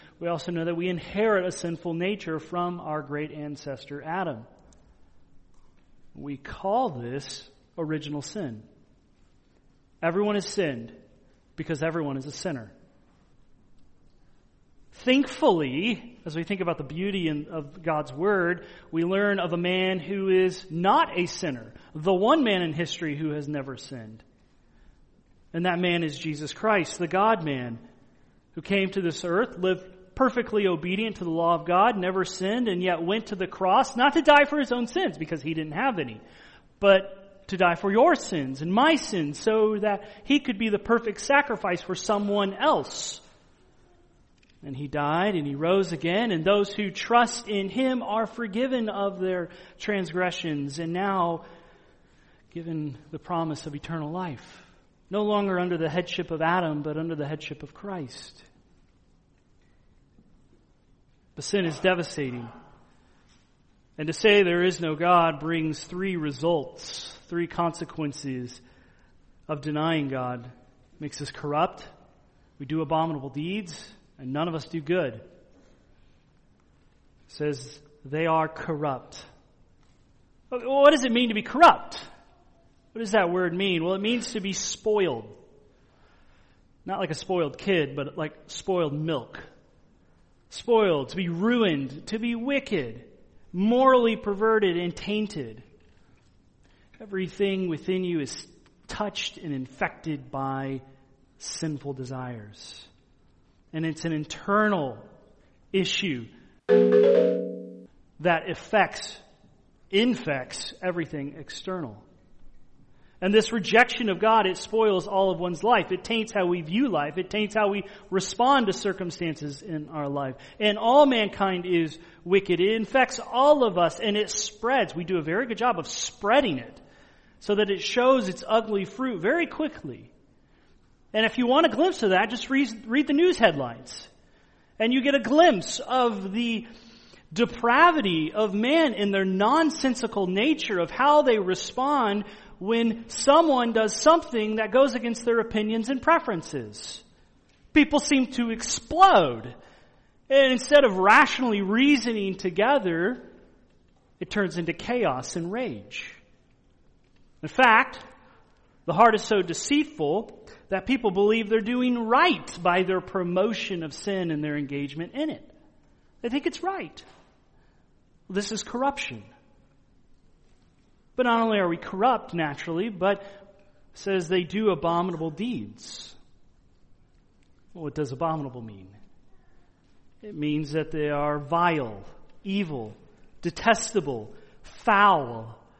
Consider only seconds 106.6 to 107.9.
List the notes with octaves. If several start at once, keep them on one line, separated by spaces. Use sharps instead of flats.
F#3 B3 G#4 B4
G#4 B4
A#4 C#5
F#3 A#3 C#4 B4 D#5